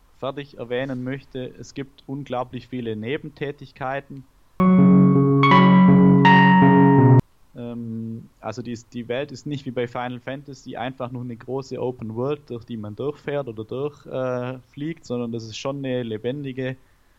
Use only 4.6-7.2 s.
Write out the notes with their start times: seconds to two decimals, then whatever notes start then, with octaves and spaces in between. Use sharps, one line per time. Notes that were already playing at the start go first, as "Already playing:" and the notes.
Already playing: F#3 C#6
4.78 C#3
5.15 C#3
5.43 C#6
5.51 F#3 B5
5.88 C#3
6.25 F#3 A#5
6.62 C#3
6.98 B2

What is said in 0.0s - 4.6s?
fertig erwähnen möchte, es gibt unglaublich viele Nebentätigkeiten.